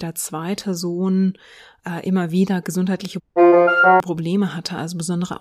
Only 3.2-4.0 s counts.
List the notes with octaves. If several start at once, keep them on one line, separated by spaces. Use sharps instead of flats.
F3
F3
F6
F#3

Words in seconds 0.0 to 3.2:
der zweite Sohn äh, immer wieder gesundheitliche